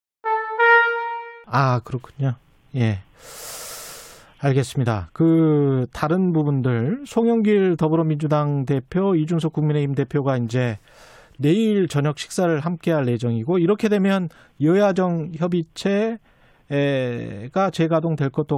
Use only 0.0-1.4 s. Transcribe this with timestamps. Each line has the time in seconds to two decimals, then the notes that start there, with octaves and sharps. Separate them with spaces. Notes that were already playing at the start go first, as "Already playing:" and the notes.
0.25 A4
0.59 A#4